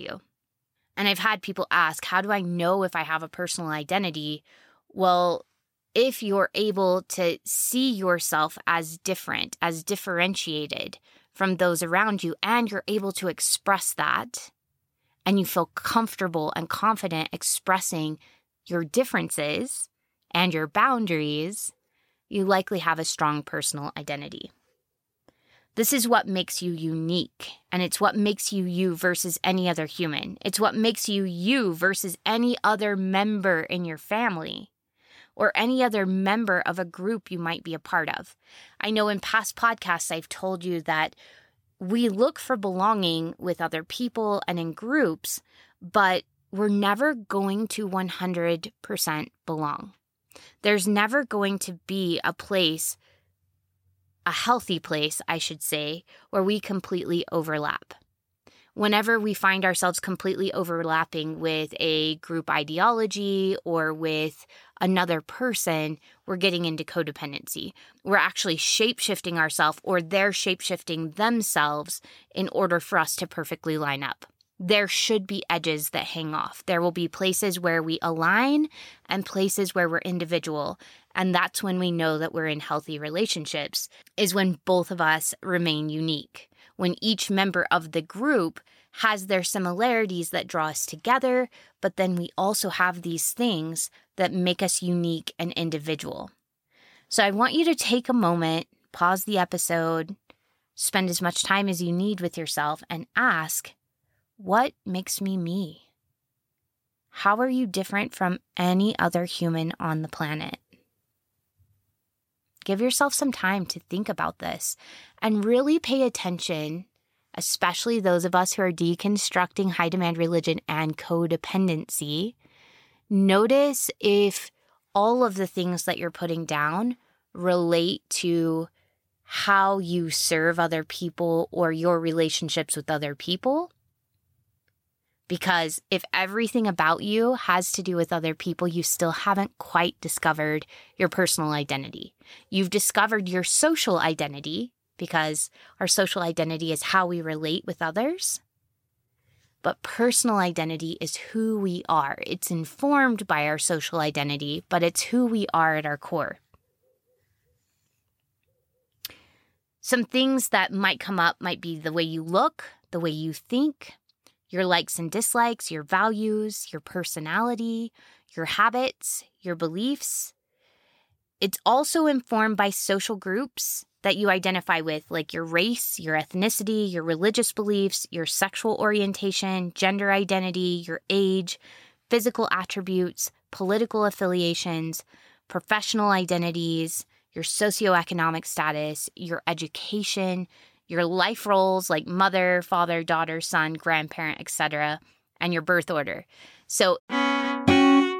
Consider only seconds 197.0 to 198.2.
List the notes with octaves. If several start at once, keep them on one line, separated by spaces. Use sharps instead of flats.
B3 C#4
C#4 F#4 G5